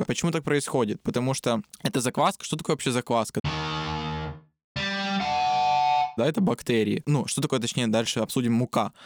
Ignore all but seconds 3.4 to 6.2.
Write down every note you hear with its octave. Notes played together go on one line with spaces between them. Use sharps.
D#2 D#3
G3
F#5 A5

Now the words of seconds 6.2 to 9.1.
Да, это бактерии. Ну, что такое, точнее, дальше обсудим мука.